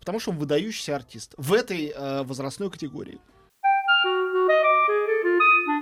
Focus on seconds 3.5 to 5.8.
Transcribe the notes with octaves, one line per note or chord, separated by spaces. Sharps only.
G5
F6
F#4
F#4
D#5
D6
G#4
A4
F4
D#6
D4